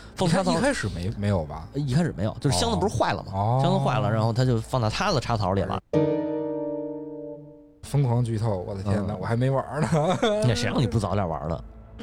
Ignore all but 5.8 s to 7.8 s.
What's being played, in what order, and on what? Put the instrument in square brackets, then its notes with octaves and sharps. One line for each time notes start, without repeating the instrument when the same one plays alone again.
[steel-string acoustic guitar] D3 D4 D#4 A#4 D5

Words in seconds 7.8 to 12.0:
疯狂剧透，我的天哪，嗯我还没玩呢。那谁让你不早点玩的？